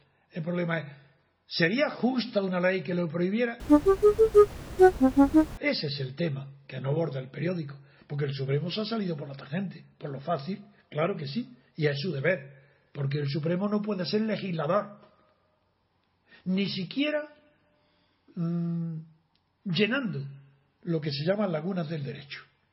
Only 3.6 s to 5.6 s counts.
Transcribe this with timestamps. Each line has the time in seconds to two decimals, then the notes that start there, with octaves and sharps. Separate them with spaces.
3.69 D4
3.86 G4
4.03 G#4
4.19 A4
4.35 G#4
4.79 F#4
5.00 C4
5.16 C#4
5.34 D#4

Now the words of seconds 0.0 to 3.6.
El problema es, ¿sería justa una ley que lo prohibiera?